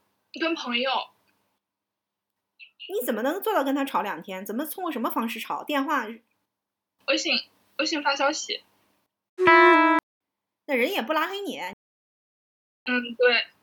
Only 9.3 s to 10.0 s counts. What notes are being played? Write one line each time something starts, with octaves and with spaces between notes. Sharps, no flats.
F#4
E4 F4
D#4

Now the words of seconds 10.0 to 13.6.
那人也不拉黑你，嗯，对